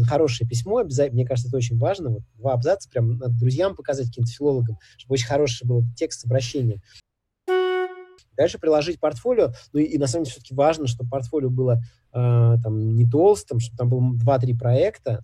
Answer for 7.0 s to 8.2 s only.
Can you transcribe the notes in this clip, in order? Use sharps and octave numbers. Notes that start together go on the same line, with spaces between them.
F#4